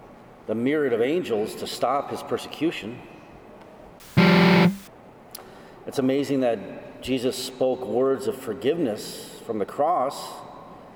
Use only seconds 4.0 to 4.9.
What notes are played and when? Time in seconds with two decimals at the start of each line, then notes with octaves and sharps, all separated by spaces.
4.18 F3 G3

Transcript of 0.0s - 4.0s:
the myriad of angels to stop his persecution.